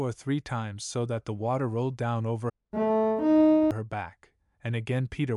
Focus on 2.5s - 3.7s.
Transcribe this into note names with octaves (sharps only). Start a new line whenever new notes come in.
A3
D#4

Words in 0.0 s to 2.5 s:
or three times so that the water rolled down over